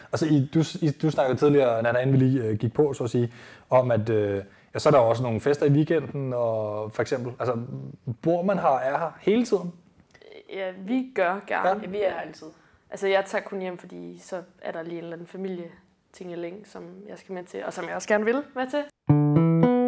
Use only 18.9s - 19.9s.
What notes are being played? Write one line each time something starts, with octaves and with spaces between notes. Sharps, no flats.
D3
E3
B3